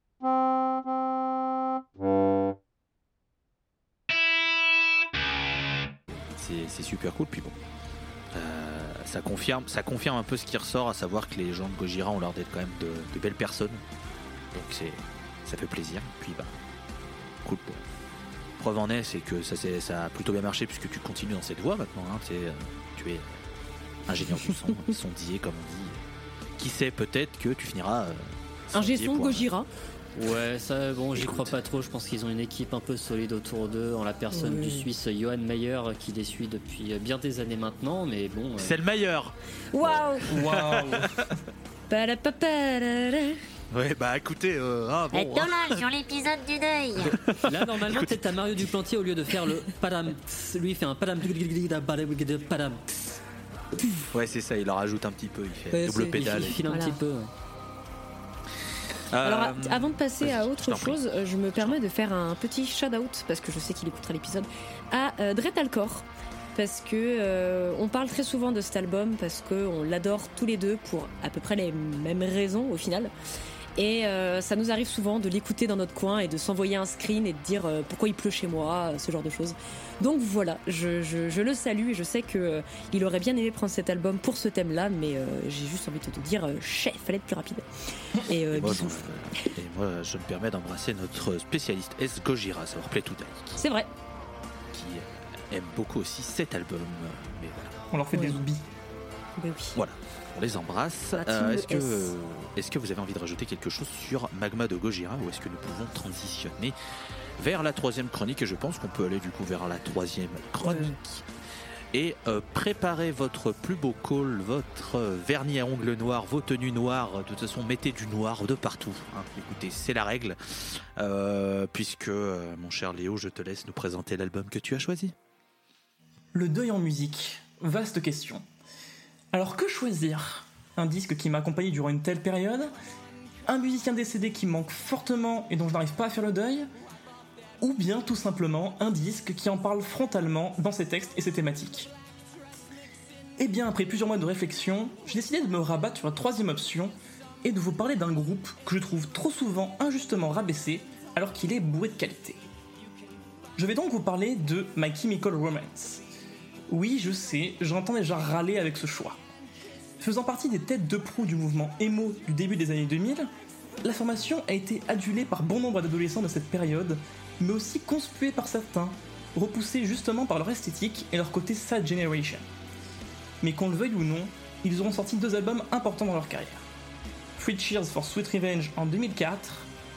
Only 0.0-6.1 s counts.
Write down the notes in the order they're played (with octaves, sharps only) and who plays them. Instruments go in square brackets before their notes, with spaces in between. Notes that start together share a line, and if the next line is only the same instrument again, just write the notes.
[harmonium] C4
C4
G2
[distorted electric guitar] E4
C#2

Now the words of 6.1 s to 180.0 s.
super cool. Puis bon, euh, ça, confirme, ça confirme un peu ce qui ressort, à savoir que les gens de Gojira ont l'air d'être quand même de, de belles personnes. Donc c'est ça fait plaisir. Puis bah, cool. Bon. Preuve en est, c'est que ça, a plutôt bien marché puisque tu continues dans cette voie maintenant. hein. Tu es, euh, tu es ingénieur du son, sondier comme on dit. Qui sait, peut-être que tu finiras. euh, Un pour- Gojira. Ouais, ça, bon, j'y crois pas trop. Je pense qu'ils ont une équipe un peu solide autour d'eux, en la personne Oui. du Suisse Johan Mayer qui les suit depuis bien des années maintenant. Mais bon, euh, C'est le meilleur. Waouh Waouh. Ouais, bah écoutez, euh, ah, bon, sur l'épisode du deuil. Là, normalement, peut-être à Mario Duplantier, au lieu de faire le padam, lui, il fait un padam, padam. Ouais, c'est ça, il en rajoute un petit peu, il fait Ouais, double pédale. Il file un Voilà. petit peu. Alors, Euh, a- avant de passer à autre chose, euh, je me permets de faire un petit shout-out, parce que je sais qu'il écoutera l'épisode, à euh, Dretalcor. Parce que euh, on parle très souvent de cet album, parce qu'on l'adore tous les deux pour à peu près les mêmes raisons au final. Et euh, ça nous arrive souvent de l'écouter dans notre coin et de s'envoyer un screen et de dire euh, pourquoi il pleut chez moi, euh, ce genre de choses. Donc voilà, je, je, je le salue et je sais que euh, il aurait bien aimé prendre cet album pour ce thème-là, mais euh, j'ai juste envie de te dire, euh, chef, fallait être plus rapide. Et, euh, Et moi, bisous. je, et moi, je me permets d'embrasser notre spécialiste S. Gojira, savoir Play to Die, C'est vrai. qui aime beaucoup aussi cet album. Mais voilà, On leur fait Ouais. des oublis. Ben oui. Voilà. On les embrasse. Euh, est-ce, que, S. est-ce que vous avez envie de rajouter quelque chose sur Magma de Gojira ou est-ce que nous pouvons transitionner vers la troisième chronique Et je pense qu'on peut aller du coup vers la troisième chronique. Et euh, préparez votre plus beau col, votre euh, vernis à ongles noirs, vos tenues noires. De toute façon, mettez du noir de partout. hein. Écoutez, c'est la règle. Euh, puisque, euh, mon cher Léo, je te laisse nous présenter l'album que tu as choisi. Le deuil en musique, vaste question. Alors que choisir? Un disque qui m'a accompagné durant une telle période? Un musicien décédé qui manque fortement et dont je n'arrive pas à faire le deuil? Ou bien tout simplement un disque qui en parle frontalement dans ses textes et ses thématiques? Eh bien, après plusieurs mois de réflexion, j'ai décidé de me rabattre sur la troisième option et de vous parler d'un groupe que je trouve trop souvent injustement rabaissé alors qu'il est bourré de qualité. Je vais donc vous parler de My Chemical Romance. Oui, je sais, j'entends déjà râler avec ce choix. Faisant partie des têtes de proue du mouvement emo du début des années 2000, la formation a été adulée par bon nombre d'adolescents de cette période, mais aussi conspuée par certains, repoussés justement par leur esthétique et leur côté sad generation. Mais qu'on le veuille ou non, ils auront sorti deux albums importants dans leur carrière. Free Cheers for Sweet Revenge en 2004,